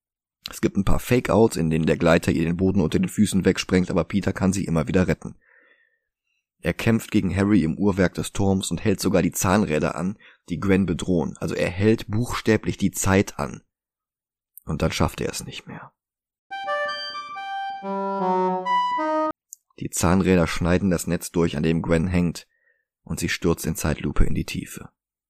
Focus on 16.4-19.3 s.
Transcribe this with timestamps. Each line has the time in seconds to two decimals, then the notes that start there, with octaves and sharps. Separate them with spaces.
16.51 G5
16.67 D5
16.88 G6
17.14 D6
17.36 G5
17.83 G3
18.19 F#3
18.66 B5
18.98 D#4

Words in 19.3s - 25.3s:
Die Zahnräder schneiden das Netz durch, an dem Gwen hängt, und sie stürzt in Zeitlupe in die Tiefe.